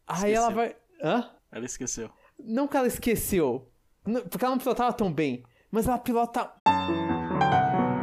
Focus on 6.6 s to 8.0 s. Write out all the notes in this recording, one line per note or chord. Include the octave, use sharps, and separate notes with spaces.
F#2 A5
E3
E2
D3 F#3
G5
C2 F#5
F#3
B2